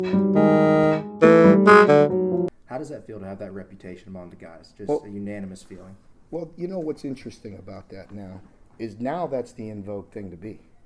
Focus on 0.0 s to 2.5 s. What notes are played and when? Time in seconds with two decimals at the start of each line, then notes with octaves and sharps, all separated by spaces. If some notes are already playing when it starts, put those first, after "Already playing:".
Already playing: F#3
0.13 G3
0.35 D#3 G#3
1.22 E3 A3
1.44 G3
1.66 F#3 G#3
1.88 D3
2.10 F#3
2.32 F3